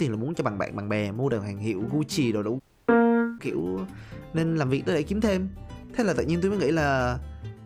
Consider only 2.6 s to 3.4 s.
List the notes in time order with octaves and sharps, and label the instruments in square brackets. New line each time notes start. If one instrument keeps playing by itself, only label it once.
[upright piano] A#3